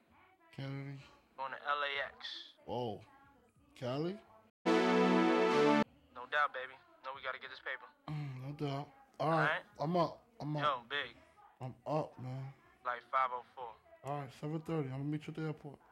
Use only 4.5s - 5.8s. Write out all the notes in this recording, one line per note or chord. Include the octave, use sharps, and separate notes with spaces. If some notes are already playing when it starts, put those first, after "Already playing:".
F#3 B3 E4 A4
D3 A3 D4 A4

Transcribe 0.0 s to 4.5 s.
Kennedy. going to LAX. Whoa. Cali?